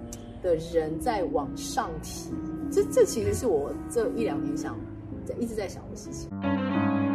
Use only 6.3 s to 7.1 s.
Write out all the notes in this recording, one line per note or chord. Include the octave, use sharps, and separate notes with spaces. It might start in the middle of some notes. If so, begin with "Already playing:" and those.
Already playing: G2
G2 C#4
C4
G#2 C#4